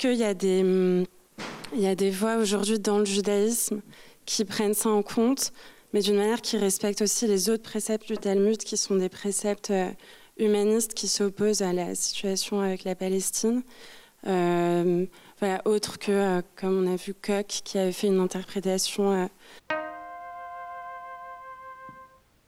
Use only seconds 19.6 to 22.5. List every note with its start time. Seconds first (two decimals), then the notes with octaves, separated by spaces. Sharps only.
19.70 D#4 C5 F5